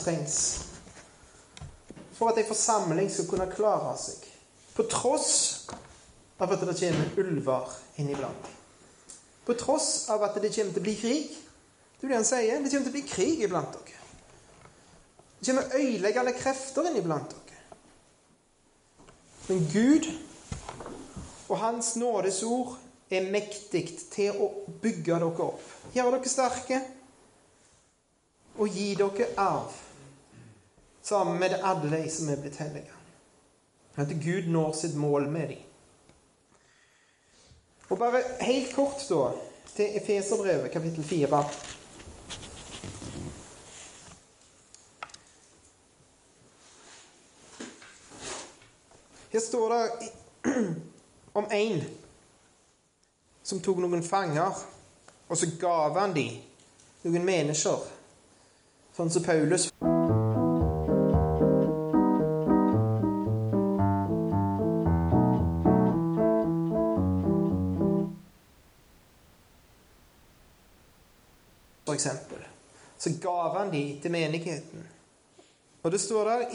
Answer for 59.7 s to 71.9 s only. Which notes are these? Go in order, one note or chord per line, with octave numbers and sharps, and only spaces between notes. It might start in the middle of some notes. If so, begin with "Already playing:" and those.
E3 B3 E4
A2
E3 B3 E4
D#2
D#3 G3 C4
D#2
D#3 G3 C4
D#3
G3 B3 D#4
D#3
G3 B3 D#4
A2
G3 D#4
A2
G3 D#4
G2
E3 A3
G2
E3 A3
E2
B2 F#3 A3 D#4
E2
B2 F#3 A3 D#4
E3
A3 E4
E3
A3 E4
F#2
E3 G3
F#2
E3 G3